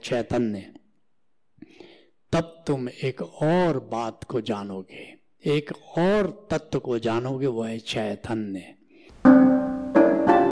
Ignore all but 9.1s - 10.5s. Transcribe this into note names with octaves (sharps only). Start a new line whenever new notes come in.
C4 D4
C#4 D4 E4 A#4 C#5
C#4 D4 F4 G4 A5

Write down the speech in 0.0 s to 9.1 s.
चैतन्य। तब तुम एक और बात को जानोगे। एक और तत्व को जानोगे वह है चैतन्य।